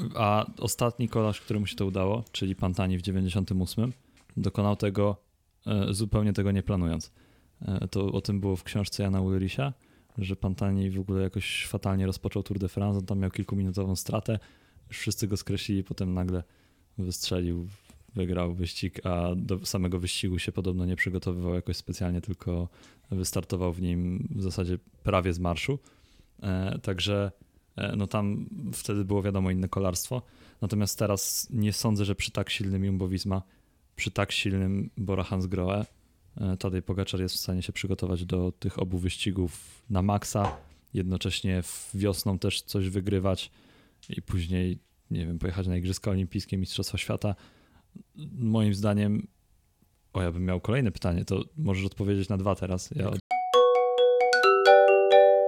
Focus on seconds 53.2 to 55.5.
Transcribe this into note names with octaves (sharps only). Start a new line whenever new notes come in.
F#5
B4 C#6
F#5
B4
F#5
F#6
G4 E6
B4 D5 G5 F#6
G4
B4 D5 G5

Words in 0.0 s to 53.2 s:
A ostatni kolarz, któremu się to udało, czyli Pantani w 98, dokonał tego e, zupełnie tego nie planując. E, to o tym było w książce Jana Ulricha, że Pantani w ogóle jakoś fatalnie rozpoczął Tour de France, on tam miał kilkuminutową stratę, wszyscy go skreślili, potem nagle wystrzelił, wygrał wyścig, a do samego wyścigu się podobno nie przygotowywał jakoś specjalnie, tylko wystartował w nim w zasadzie prawie z marszu. E, także e, no tam wtedy było wiadomo inne kolarstwo. Natomiast teraz nie sądzę, że przy tak silnym Jumbo Visma, przy tak silnym Bora Hansgrohe Tadej Pogaczar jest w stanie się przygotować do tych obu wyścigów na maksa, jednocześnie wiosną też coś wygrywać i później, nie wiem, pojechać na Igrzyska Olimpijskie, Mistrzostwa Świata. Moim zdaniem, o ja bym miał kolejne pytanie, to możesz odpowiedzieć na dwa teraz, ja okay.